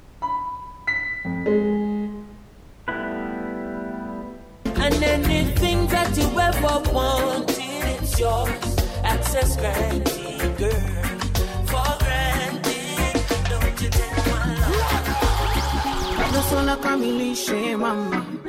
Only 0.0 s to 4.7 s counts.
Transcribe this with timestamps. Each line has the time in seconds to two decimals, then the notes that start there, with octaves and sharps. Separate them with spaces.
0.22 B5
0.87 B6
1.25 F2
1.46 G#3
2.88 G3 A3 B3 E4 B4